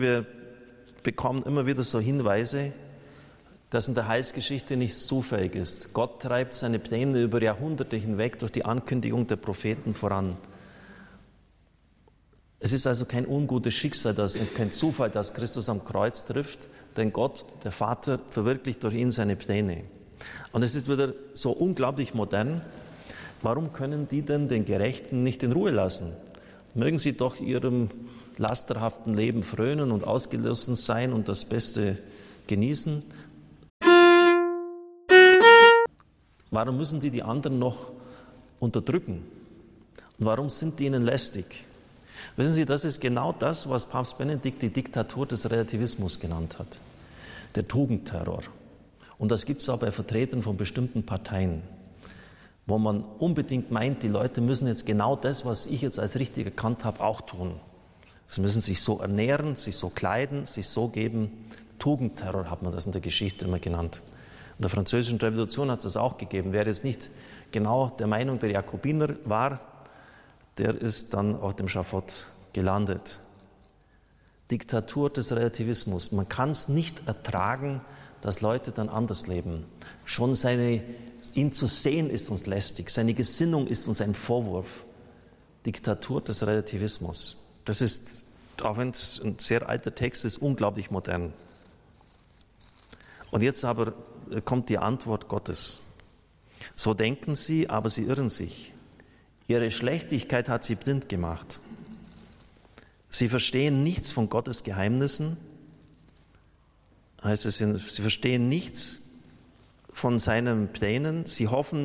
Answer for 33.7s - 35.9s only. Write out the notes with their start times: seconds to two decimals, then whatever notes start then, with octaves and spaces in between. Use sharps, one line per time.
33.83 F4
35.10 F#4
35.42 A#4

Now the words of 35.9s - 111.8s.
Warum müssen die die anderen noch unterdrücken? Und warum sind die ihnen lästig? Wissen Sie, das ist genau das, was Papst Benedikt die Diktatur des Relativismus genannt hat. Der Tugendterror. Und das gibt es auch bei Vertretern von bestimmten Parteien, wo man unbedingt meint, die Leute müssen jetzt genau das, was ich jetzt als richtig erkannt habe, auch tun. Sie müssen sich so ernähren, sich so kleiden, sich so geben. Tugendterror hat man das in der Geschichte immer genannt. In der französischen Revolution hat es das auch gegeben. Wer jetzt nicht genau der Meinung der Jakobiner war, der ist dann auf dem Schafott gelandet. Diktatur des Relativismus. Man kann es nicht ertragen, dass Leute dann anders leben. Schon seine, ihn zu sehen ist uns lästig. Seine Gesinnung ist uns ein Vorwurf. Diktatur des Relativismus. Das ist, auch wenn es ein sehr alter Text ist, unglaublich modern. Und jetzt aber kommt die Antwort Gottes. So denken sie, aber sie irren sich. Ihre Schlechtigkeit hat sie blind gemacht. Sie verstehen nichts von Gottes Geheimnissen, heißt es, sie verstehen nichts von seinen Plänen, sie hoffen